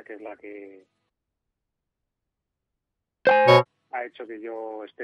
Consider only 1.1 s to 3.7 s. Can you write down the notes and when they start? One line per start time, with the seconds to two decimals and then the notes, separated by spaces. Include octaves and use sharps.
3.27 C5 G5 G#5
3.48 B2 C#5